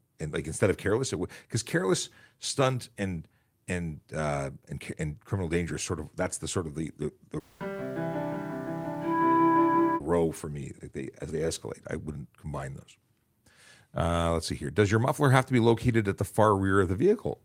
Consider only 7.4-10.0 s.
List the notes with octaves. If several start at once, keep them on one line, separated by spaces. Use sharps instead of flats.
G3
C3
E3
D4
G3
C3
E3
D4
G3 E4
C3
E3
D4
G3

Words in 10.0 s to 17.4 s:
row for me. Like they as they escalate, I wouldn't combine those. Uh, let's see here. Does your muffler have to be located at the far rear of the vehicle?